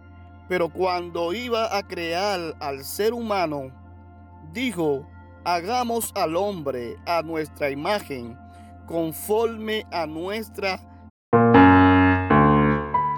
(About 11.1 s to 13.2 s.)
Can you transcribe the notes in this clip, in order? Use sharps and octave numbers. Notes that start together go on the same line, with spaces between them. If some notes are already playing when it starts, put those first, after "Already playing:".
A#2
F#2
D2
B5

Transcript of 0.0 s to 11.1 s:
Pero cuando iba a crear al ser humano, dijo, hagamos al hombre a nuestra imagen, conforme a nuestra